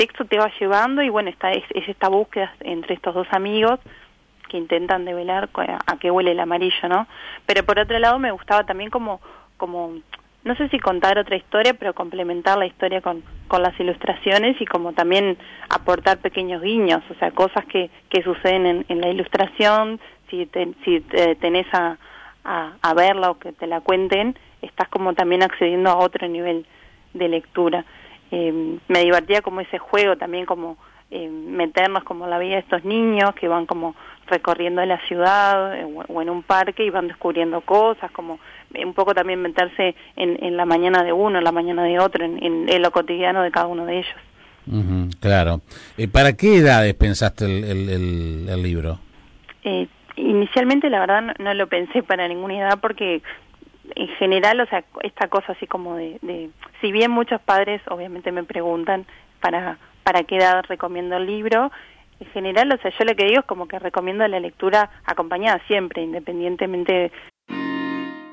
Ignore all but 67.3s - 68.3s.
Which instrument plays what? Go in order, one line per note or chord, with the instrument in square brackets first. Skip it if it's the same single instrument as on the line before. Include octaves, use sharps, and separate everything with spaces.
[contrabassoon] F#1 [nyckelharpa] D#4 F4